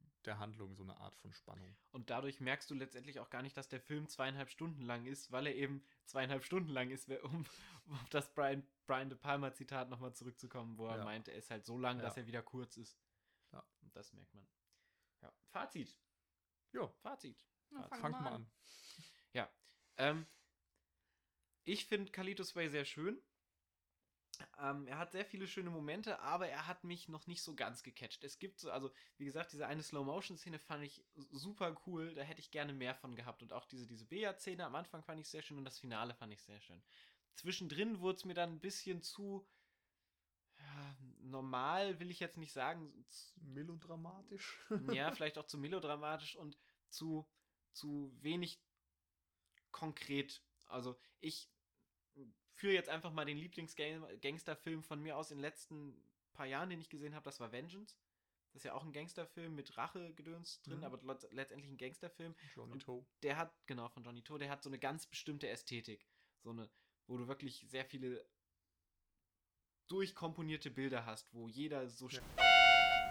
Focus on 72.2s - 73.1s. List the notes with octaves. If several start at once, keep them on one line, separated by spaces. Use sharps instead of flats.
F5 F#5